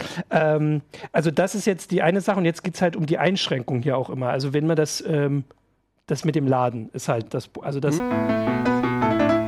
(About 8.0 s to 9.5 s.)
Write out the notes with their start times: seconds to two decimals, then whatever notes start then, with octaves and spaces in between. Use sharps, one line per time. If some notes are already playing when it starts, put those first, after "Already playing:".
Already playing: B3
8.11 A2
8.29 A3
8.47 B2
8.65 B3 B4
8.83 B2
9.01 A2 A4
9.10 E4
9.19 A2 D4
9.29 E4